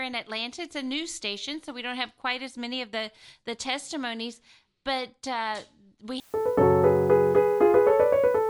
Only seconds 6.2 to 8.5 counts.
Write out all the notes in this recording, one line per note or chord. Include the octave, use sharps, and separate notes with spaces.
A4
B4
F#2 C#3 F#3 A4 C#5
G#4 B4
G#4 B4
G#4 B4
F4 G#4
G#4 B4
A4 C#5
B4 D5
C#5
B4
A4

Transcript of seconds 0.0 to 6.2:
in Atlanta, it's a news station, so we don't have quite as many of the the testimonies. But uh, we